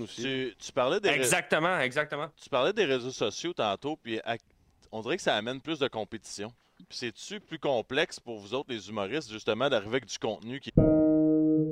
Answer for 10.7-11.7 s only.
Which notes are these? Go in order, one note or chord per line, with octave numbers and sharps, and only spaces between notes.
D#3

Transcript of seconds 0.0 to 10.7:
aussi. Tu, tu parlais des, Exactement, exactement. tu parlais des réseaux sociaux tantôt, puis à- on dirait que ça amène plus de compétition. Puis c'est-tu plus complexe pour vous autres, les humoristes, justement, d'arriver avec du contenu qui